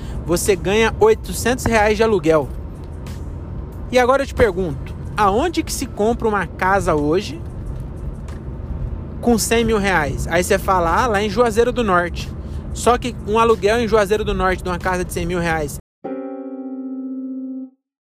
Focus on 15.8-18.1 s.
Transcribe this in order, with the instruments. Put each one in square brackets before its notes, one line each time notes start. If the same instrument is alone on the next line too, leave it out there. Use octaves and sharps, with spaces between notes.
[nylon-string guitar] C4 C#4 G4 A#4 B4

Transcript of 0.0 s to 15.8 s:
você ganha 800 reais de aluguel. E agora eu te pergunto, aonde que se compra uma casa hoje com 100 mil reais. Aí você fala, ah, lá em Juazeiro do Norte. Só que um aluguel em Juazeiro do Norte de uma casa de 100 mil reais